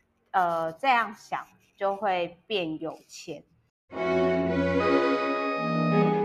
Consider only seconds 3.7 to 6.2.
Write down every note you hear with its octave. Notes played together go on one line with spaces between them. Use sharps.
F2 E3 C#4 F#4
C#4 B4
F4 G#4 D#5
C#6
E3 A#3 D4
G3 B3 G#4